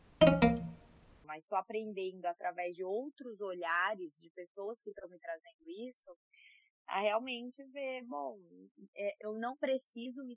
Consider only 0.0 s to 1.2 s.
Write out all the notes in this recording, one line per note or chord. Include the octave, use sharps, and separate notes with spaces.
D#4
C#4
A#3